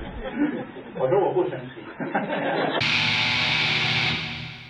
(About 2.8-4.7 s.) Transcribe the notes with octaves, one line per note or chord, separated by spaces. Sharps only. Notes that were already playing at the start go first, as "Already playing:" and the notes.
D#2 B2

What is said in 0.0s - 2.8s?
我说：“我不生气。”